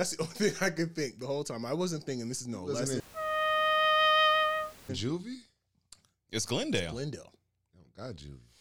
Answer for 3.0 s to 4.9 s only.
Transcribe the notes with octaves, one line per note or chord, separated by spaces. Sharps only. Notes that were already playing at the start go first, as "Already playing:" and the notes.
D#5